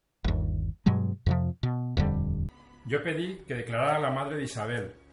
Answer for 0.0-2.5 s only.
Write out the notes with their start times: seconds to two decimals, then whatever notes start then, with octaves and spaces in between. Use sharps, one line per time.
0.24 G1 D#2
0.86 G2 B2 F#3 G#3
1.26 F2 C3 F3
1.63 B2
1.97 D#1 F2 D3 G3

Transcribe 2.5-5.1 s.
Yo pedí que declarara la madre de Isabel,